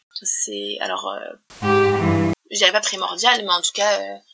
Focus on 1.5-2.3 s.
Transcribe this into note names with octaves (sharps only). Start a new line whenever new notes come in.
G#2 G4
G2 E3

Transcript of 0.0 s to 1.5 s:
c'est alors euh,